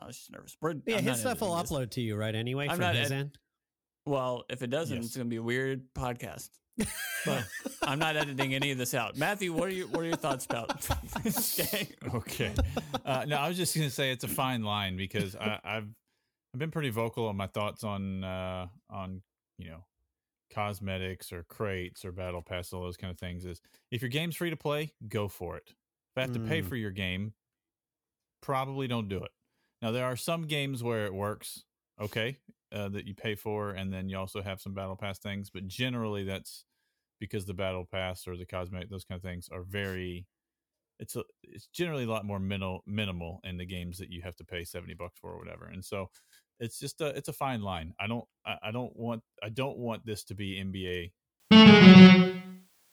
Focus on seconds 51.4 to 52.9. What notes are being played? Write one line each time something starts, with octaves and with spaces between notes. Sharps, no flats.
A3
G#3
F#3
F#3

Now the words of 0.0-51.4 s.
I was just nervous. We're, Yeah, I'm his stuff will this. upload to you, right? Anyway, I'm from not his ed- end. Well, if it doesn't, Yes. it's going to be a weird podcast. But I'm not editing any of this out. Matthew, what are you? What are your thoughts about this? Okay. Uh, no, I was just going to say it's a fine line because I, I've I've been pretty vocal on my thoughts on uh, on you know cosmetics or crates or battle pass, all those kind of things. Is if your game's free to play, go for it. If I have to pay Mm. for your game, probably don't do it. Now there are some games where it works. okay uh, that you pay for, and then you also have some battle pass things. But generally, that's because the battle pass or the cosmetic, those kind of things are very. It's a, it's generally a lot more minimal minimal in the games that you have to pay seventy bucks for or whatever, and so it's just a it's a fine line. I don't I, I don't want I don't want this to be NBA